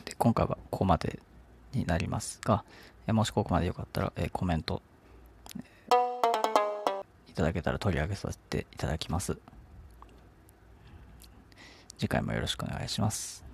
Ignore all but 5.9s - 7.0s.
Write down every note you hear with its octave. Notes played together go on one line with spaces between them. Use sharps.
B3
A#3
A3
A3
G#3
G3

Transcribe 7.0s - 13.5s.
いただけたら取り上げさせていただきます。次回もよろしくお願いします。